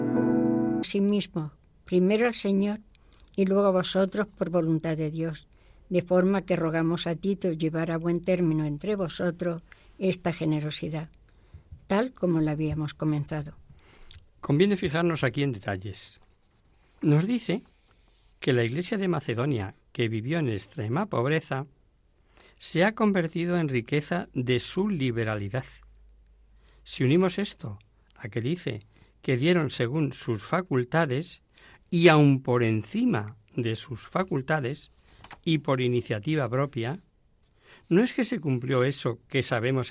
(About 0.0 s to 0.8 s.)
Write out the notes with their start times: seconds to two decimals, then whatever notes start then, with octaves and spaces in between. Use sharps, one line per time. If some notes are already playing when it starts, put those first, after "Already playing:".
Already playing: B2 D3 A3 E4 B4
0.13 B2 A3 E4 B4